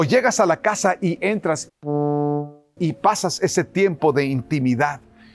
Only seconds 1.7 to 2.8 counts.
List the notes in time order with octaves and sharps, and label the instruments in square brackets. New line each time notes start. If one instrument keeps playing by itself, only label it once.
[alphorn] D3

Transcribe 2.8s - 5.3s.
y pasas ese tiempo de intimidad.